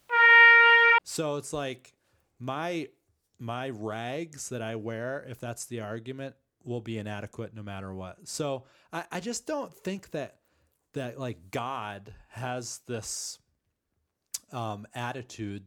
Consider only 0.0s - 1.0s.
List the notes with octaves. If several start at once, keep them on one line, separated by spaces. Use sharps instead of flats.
A#4